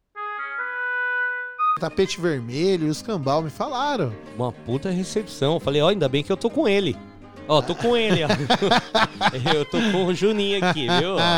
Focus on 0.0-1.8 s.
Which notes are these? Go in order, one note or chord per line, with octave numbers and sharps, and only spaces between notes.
G#4
C#4
B4
D#6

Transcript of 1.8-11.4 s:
Tapete vermelho e os cambal me falaram. Uma puta recepção. Falei, ó, ainda bem que eu tô com ele. Ó, tô com ele, ó. eu tô com o Juninho aqui, viu?